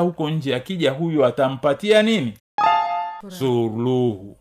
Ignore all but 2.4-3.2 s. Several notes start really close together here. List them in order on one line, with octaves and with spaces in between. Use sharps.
G#5 D#6 A5 F5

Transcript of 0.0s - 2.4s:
huko nje akija huyu atampatia nini?